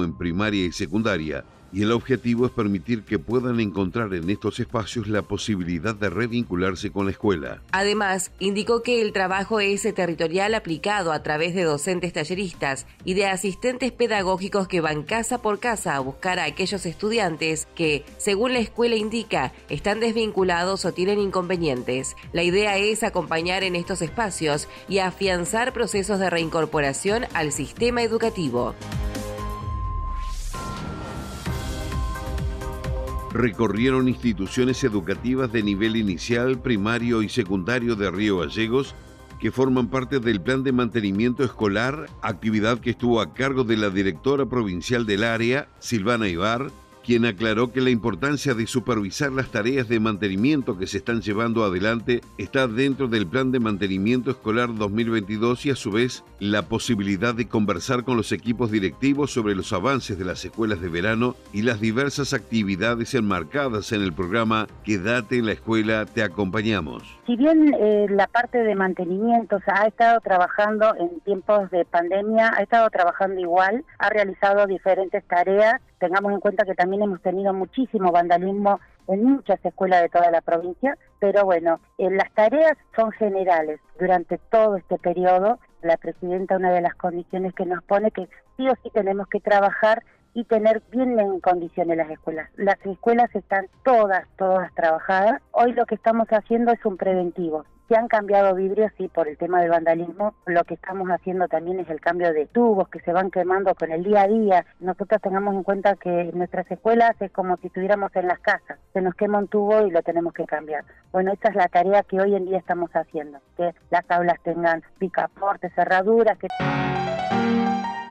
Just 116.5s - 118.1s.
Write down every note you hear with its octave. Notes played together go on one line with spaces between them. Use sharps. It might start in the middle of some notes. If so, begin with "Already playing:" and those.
Already playing: F#5
D2 C#3 F#3
G5
E5
F#5
A#2 G3 A#3 G5
G5
A#5